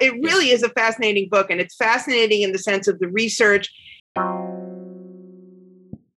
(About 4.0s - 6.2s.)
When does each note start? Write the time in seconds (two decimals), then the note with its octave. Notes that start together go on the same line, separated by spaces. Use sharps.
4.16 F#3 C4 F4 D#5 G5